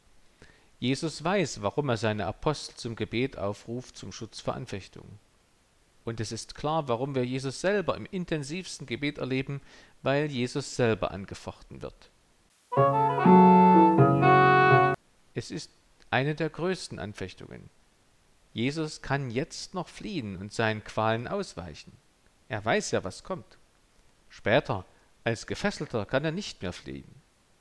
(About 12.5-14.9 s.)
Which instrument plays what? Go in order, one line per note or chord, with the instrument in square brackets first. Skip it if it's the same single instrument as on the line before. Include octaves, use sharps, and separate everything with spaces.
[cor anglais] B4
[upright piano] C#3 [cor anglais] C#5
[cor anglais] A4
B4
F#4
[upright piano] F#3 [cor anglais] A4
[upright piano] E3
C#3
[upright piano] C#3 [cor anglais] F#4
[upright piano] C#3